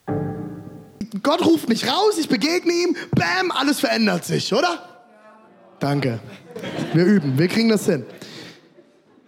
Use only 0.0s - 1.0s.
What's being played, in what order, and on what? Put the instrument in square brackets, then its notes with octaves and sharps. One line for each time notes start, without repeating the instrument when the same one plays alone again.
[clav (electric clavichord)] A#1 G#2 D3 G4 G#5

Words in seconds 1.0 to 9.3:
Gott ruft mich raus, ich begegne ihm, bam, alles verändert sich, oder? Danke. Wir üben, wir kriegen das hin.